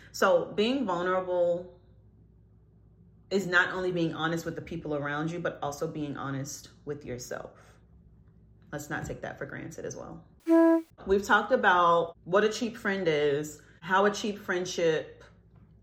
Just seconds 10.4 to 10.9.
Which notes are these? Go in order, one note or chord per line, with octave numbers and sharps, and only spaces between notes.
E4